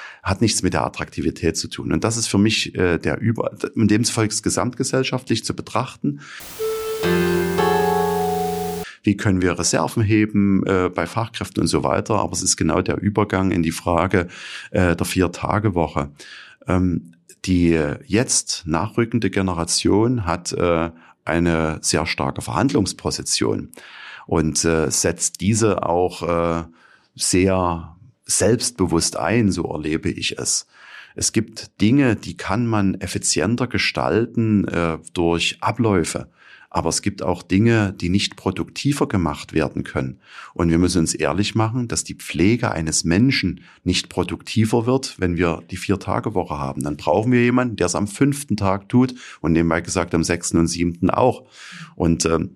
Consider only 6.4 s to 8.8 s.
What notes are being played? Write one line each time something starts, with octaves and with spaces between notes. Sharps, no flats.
A4
F2 G3 F4
G#4 A4 C#5 F#5